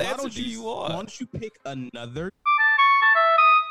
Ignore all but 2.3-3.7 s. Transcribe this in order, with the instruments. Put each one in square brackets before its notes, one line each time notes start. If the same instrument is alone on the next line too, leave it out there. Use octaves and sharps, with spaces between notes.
[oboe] D6
A5
C#6
A5
E5
D#6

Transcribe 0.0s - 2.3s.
answer don't do you want? Why don't you pick another